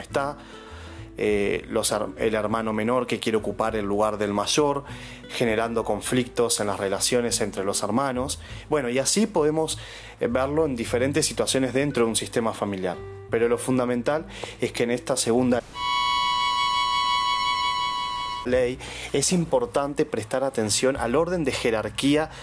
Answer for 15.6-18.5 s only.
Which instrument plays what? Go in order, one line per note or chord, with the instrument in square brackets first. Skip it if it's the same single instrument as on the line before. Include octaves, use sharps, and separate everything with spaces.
[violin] B5 C#6